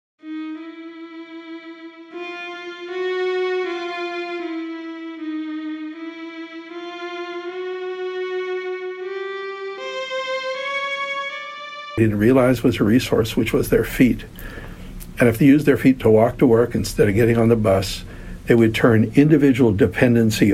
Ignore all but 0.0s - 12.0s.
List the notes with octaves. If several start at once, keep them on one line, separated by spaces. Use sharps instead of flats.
D#4
E4
F4
F#4
F4
E4
D#4
E4
F4
F#4
G4
C5
C#5
D5